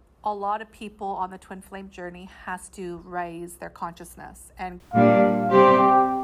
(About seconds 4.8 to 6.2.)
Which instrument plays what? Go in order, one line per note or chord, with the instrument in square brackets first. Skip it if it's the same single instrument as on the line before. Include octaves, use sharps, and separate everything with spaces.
[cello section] A#2 G3 A#3 D4 [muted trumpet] F5
[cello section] C3 G3 C4 G4 [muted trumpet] C5
[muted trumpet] G4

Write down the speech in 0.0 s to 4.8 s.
a lot of people on the twin flame journey has to raise their consciousness and